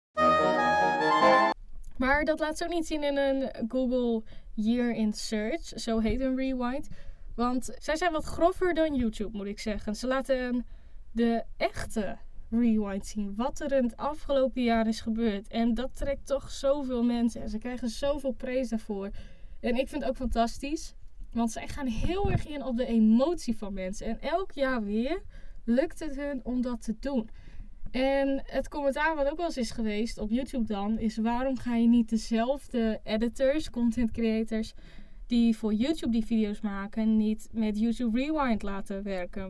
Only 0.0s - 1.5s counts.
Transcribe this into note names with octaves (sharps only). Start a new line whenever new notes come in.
E2 D#5
D#3 F#3
E2 G#5
D#3 F#3
D#3 A5
C6
G#3 C4 E4 A5
A5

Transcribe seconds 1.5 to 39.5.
Maar dat laat ze ook niet zien in een Google Year in Search. Zo heet een rewind. Want zij zijn wat grover dan YouTube, moet ik zeggen. Ze laten de echte rewind zien. Wat er in het afgelopen jaar is gebeurd. En dat trekt toch zoveel mensen. En ze krijgen zoveel praise daarvoor. En ik vind het ook fantastisch. Want zij gaan heel erg in op de emotie van mensen. En elk jaar weer lukt het hun om dat te doen. En het commentaar wat ook wel eens is geweest op YouTube dan, is waarom ga je niet dezelfde editors, content creators, die voor YouTube die video's maken, niet met YouTube Rewind laten werken?